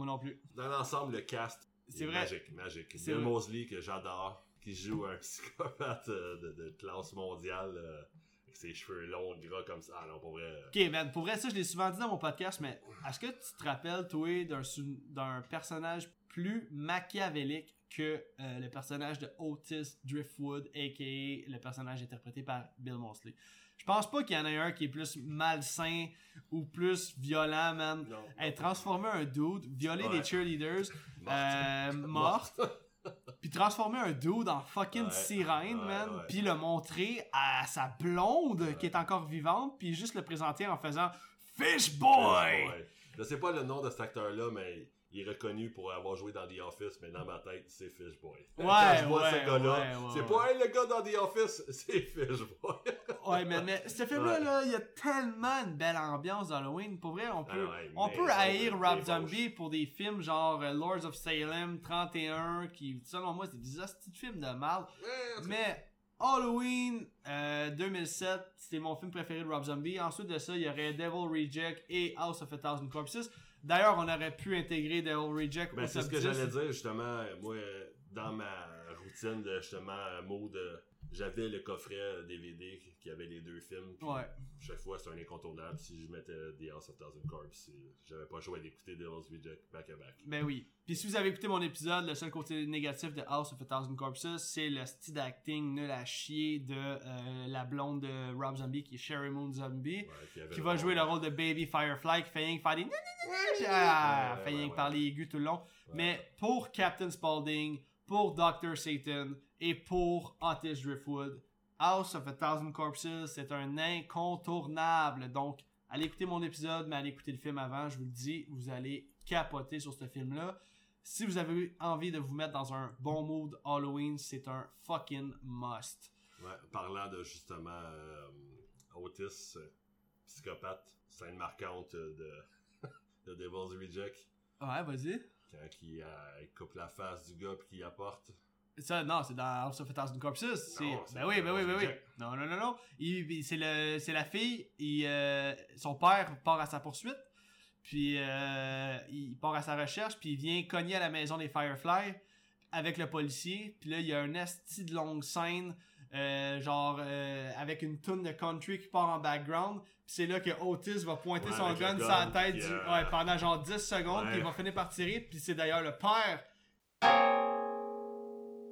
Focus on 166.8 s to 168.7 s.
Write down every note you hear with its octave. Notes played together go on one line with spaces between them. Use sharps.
A#3 C4 G#4 A#4 C#5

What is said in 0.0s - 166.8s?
Moi non plus. Dans l'ensemble, le cast C'est est vrai. magique, magique. C'est Bill. Mosley, que j'adore, qui joue un psychopathe euh, de, de classe mondiale, euh, avec ses cheveux longs, gras comme ça. Ah non, pour vrai... Ok, man, pour vrai, ça, je l'ai souvent dit dans mon podcast, mais est-ce que tu te rappelles, toi, d'un personnage plus machiavélique que euh, le personnage de Otis Driftwood, a.k.a. le personnage interprété par Bill Mosley? Je pense pas qu'il y en ait un qui est plus malsain ou plus violent, man. Non. Hey, transformer un dude, violer Ouais. des cheerleaders, Morte. euh, morte, puis transformer un dude en fucking Ouais, sirène, ouais, man, puis le montrer à sa blonde qui est encore vivante, puis juste le présenter en faisant Fish Boy! Ouais. Je sais pas le nom de cet acteur-là, mais il est reconnu pour avoir joué dans The Office, mais dans ma tête, c'est Fishboy. Ouais, Quand je vois ouais, ce gars-là, ouais, ouais, c'est pas hey, le gars dans The Office, c'est Fishboy. Ouais, mais, mais ce film-là, Ouais. là, il y a tellement une belle ambiance d'Halloween. Pour vrai, on peut, Ah ouais, on peut haïr Rob Zombie pour des films genre euh, Lords of Salem 31, qui, selon moi, c'est des hosties de films de mal. Mais Halloween euh, 2007, c'était mon film préféré de Rob Zombie. Ensuite de ça, il y aurait Devil Reject et House of a Thousand Corpses. D'ailleurs, on aurait pu intégrer Devil Reject Ben, c'est ce que 10. j'allais dire, justement, moi, dans ma routine de, justement, mood, euh, j'avais le coffret DVD qui avait les deux films. puis Ouais. Chaque fois, c'est un incontournable. Si je mettais The House of Thousand Corps, j'avais pas le choix d'écouter Devil's Reject back à back. Ben oui. Puis si vous avez écouté mon épisode, le seul côté négatif de House of a Thousand Corpses, c'est le style d'acting nul à chier de euh, la blonde de Rob Zombie, qui est Sherry Moon Zombie, Ouais, qui va jouer le rôle de Baby Firefly, qui fait rien que faire des... puis, ah, Ouais, fait ouais, rien que ouais. parler aigu tout le long. Mais pour Captain Spaulding, pour Dr. Satan et pour Otis Driftwood, House of a Thousand Corpses, c'est un incontournable. Donc, allez écouter mon épisode, mais allez écouter le film avant. Je vous le dis, vous allez capoter sur ce film-là. Si vous avez envie de vous mettre dans un bon mood Halloween, c'est un fucking must. Ouais, parlant de justement euh, Otis, euh, psychopathe, scène marquante de, de Devil's Reject, Ouais, vas-y. quand il, euh, il coupe la face du gars puis qu'il apporte. Ça, non, c'est dans House of a Thousand Corpses. C'est... c'est Ben oui, ben oui, ben oui. Non, non, non, non. C'est, le, c'est la fille. Il, euh, son père part à sa poursuite. Puis euh, il part à sa recherche. Puis il vient cogner à la maison des Firefly avec le policier. Puis là, il y a un esti de longue scène. euh, genre euh, avec une toune de country qui part en background puis c'est là que Otis va pointer Ouais, son gun sur la tête du- ouais, pendant genre 10 secondes puis il va finir par tirer puis c'est d'ailleurs le père